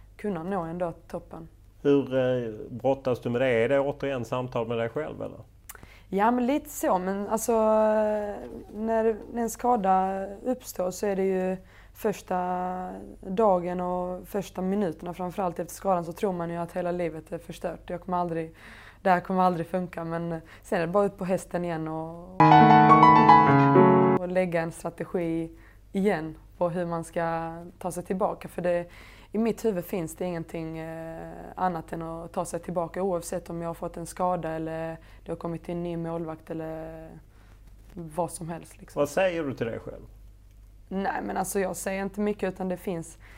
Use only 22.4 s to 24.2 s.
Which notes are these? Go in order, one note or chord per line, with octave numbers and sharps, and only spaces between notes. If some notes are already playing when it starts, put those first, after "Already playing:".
Already playing: D#3 G#5 B5
F#5 A5
A3
F#5 A5
D#3 C#6
B5
A3 A5
G#5 B5
C#3
F#3 A3